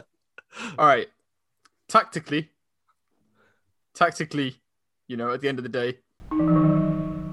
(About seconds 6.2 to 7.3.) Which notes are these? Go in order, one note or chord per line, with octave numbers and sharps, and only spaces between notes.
D#4
E3
F3
D#3
F#3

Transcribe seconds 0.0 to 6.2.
All right. Tactically tactically you know at the end of the day